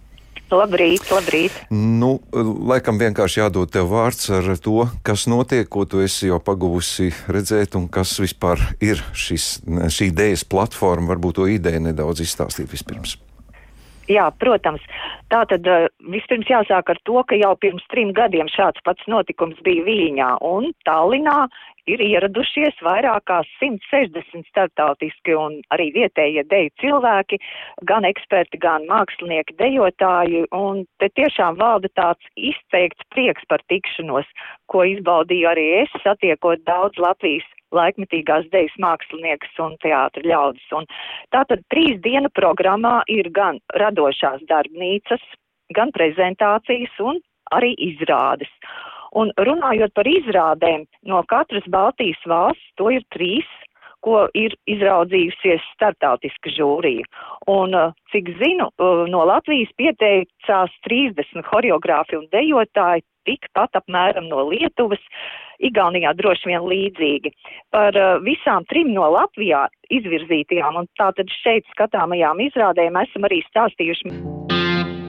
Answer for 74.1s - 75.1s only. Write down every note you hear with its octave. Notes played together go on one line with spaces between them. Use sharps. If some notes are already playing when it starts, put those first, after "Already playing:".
Already playing: F2 D3
D3
F2 F3
F2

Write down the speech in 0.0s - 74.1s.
Labrīt, labrīt. Nu, laikam vienkārši jādod tev vārds ar to, kas notiek, ko tu esi jau paguvusi redzēt, un kas vispār ir šis, šī idejas platforma. Varbūt to ideju nedaudz izstāstīt vispirms. Jā, protams. Tā tad uh, vispirms jāsāk ar to, ka jau pirms trim gadiem šāds pats notikums bija Viļņā, un Tallinā. Ir ieradušies vairāk kā 160 startautiski un arī vietējie deju cilvēki, gan eksperti, gan mākslinieki, dejotāji, un te tiešām valda tāds izteikts prieks par tikšanos, ko izbaudīju arī es, satiekot daudz Latvijas laikmetīgās dejas māksliniekus un teātra ļaudis. Un tātad trīs dienu programmā ir gan radošās darbnīcas, gan prezentācijas un arī izrādes. Un runājot par izrādēm, no katras Baltijas valsts to ir trīs, ko ir izraudzījusies startautiska žūrija. Un, uh, cik zinu, uh, no Latvijas pieteicās 30 horeogrāfi un dejotāji, tikpat apmēram no Lietuvas, Igaunijā droši vien līdzīgi. Par uh, visām trim no Latvijā izvirzītajām un tātad šeit skatāmajām izrādēm esam arī stāstījuši